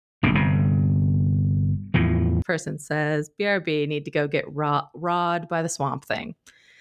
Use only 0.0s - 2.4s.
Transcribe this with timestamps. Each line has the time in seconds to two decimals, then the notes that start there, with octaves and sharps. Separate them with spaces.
0.23 F1 A#1 F2 B2
0.35 G1 G2 C3
1.94 E2 A2 F3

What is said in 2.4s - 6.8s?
person says, BRB need to go get raw, rawed by the swamp thing.